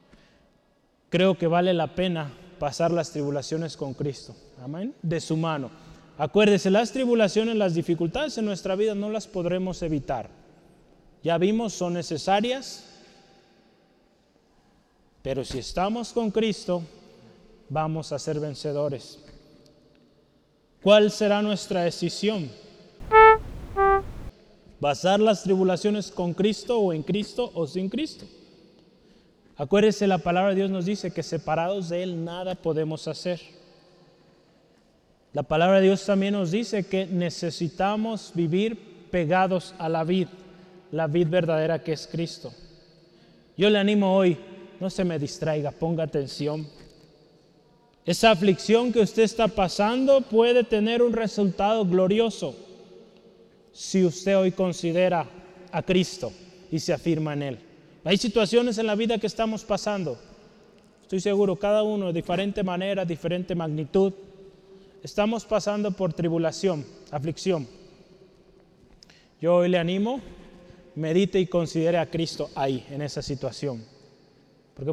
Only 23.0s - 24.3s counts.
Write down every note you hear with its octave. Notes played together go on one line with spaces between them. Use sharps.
A4
G4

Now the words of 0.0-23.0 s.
Creo que vale la pena pasar las tribulaciones con Cristo. Amén. De su mano. Acuérdese, las tribulaciones, las dificultades en nuestra vida no las podremos evitar. Ya vimos, son necesarias, pero si estamos con Cristo, vamos a ser vencedores. ¿Cuál será nuestra decisión?